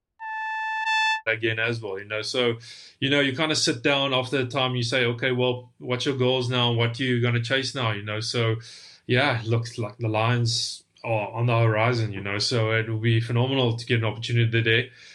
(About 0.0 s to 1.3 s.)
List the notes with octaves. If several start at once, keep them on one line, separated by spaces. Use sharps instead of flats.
A5
A5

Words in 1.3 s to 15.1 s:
again as well, you know. So, you know, you kind of sit down after the time, you say, okay, well, what's your goals now? What are you going to chase now, you know? So, yeah, it looks like the Lions are on the horizon, you know. So it will be phenomenal to get an opportunity today.